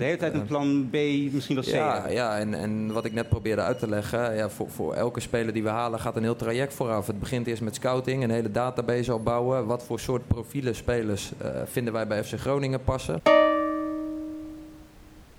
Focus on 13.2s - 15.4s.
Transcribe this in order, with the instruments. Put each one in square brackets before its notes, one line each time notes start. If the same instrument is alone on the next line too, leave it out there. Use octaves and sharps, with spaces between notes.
[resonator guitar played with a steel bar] D#4 D5